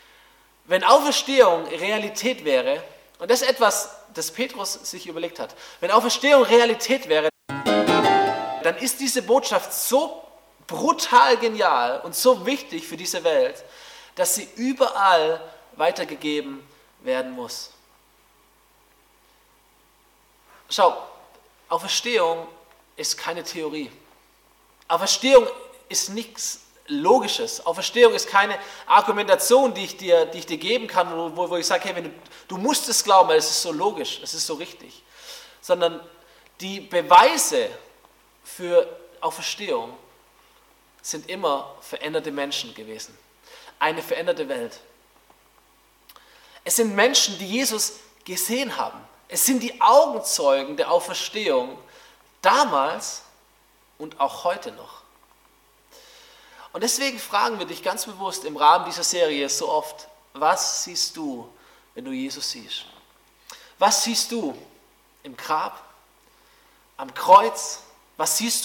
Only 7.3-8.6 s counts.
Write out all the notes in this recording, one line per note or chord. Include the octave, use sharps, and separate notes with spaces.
C#3
G#3 D#4 G#4 C5 F5 F#5
F3 C4 D#4 F4 G#4 A4
D4 G4 F5 G#5 A5
E5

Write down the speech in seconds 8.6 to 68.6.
dann ist diese Botschaft so brutal genial und so wichtig für diese Welt, dass sie überall weitergegeben werden muss. Schau, Auferstehung ist keine Theorie. Auferstehung ist nichts Logisches. Auferstehung ist keine Argumentation, die ich dir, die ich dir geben kann, wo, wo ich sage, hey, wenn du, du musst es glauben, weil es ist so logisch, es ist so richtig. Sondern die Beweise für Auferstehung sind immer veränderte Menschen gewesen. Eine veränderte Welt. Es sind Menschen, die Jesus gesehen haben. Es sind die Augenzeugen der Auferstehung damals und auch heute noch. Und deswegen fragen wir dich ganz bewusst im Rahmen dieser Serie so oft, was siehst du, wenn du Jesus siehst? Was siehst du im Grab, am Kreuz? Was siehst